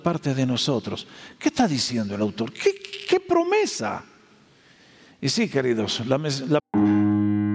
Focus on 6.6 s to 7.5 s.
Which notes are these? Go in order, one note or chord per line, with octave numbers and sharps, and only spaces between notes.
G#2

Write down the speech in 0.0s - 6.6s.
parte de nosotros. ¿Qué está diciendo el autor? ¿Qué, promesa? Y sí, queridos, la,